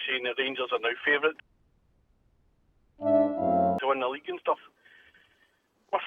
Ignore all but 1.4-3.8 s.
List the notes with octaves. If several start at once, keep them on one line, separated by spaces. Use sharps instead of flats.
G#2 D4 E5
F#2 A3 C4 E4 C#5 F5